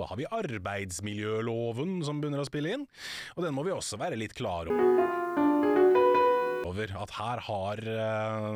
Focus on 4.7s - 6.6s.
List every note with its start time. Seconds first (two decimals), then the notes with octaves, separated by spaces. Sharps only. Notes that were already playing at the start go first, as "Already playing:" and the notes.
Already playing: B3 G#4
4.79 F#4
4.98 F4
5.37 D4
5.63 G#4
5.76 F#4
5.95 B4
6.15 B4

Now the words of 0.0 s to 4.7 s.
Da har vi arbeidsmiljøloven som begynner å spille inn, og den må vi også være litt klar